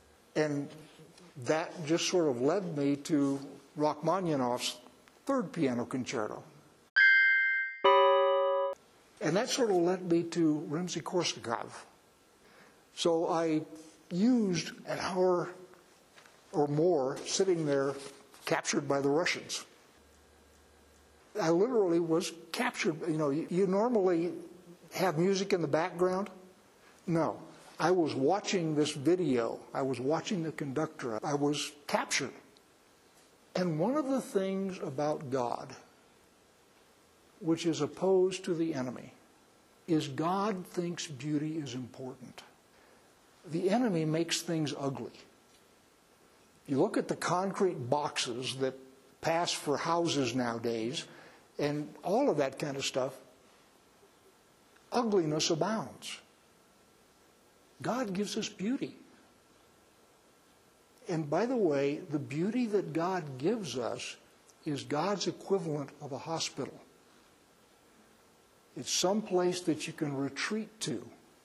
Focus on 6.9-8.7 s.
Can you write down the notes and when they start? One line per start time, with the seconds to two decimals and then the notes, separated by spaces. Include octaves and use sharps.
6.96 G6 G#6 A#6 C7
7.84 G4 C#5 B5 D#6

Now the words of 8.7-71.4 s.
And that sort of led me to Rimsky Korsakov. So I used an hour or more sitting there captured by the Russians. I literally was captured. You know, you normally have music in the background. No. I was watching this video. I was watching the conductor. I was captured. And one of the things about God, which is opposed to the enemy, is God thinks beauty is important. The enemy makes things ugly. You look at the concrete boxes that pass for houses nowadays, and all of that kind of stuff, ugliness abounds. God gives us beauty. And by the way, the beauty that God gives us is God's equivalent of a hospital. It's some place that you can retreat to